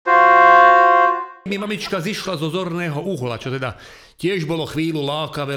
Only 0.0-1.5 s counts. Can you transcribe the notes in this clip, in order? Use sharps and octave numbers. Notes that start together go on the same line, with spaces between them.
F4 F#4 C5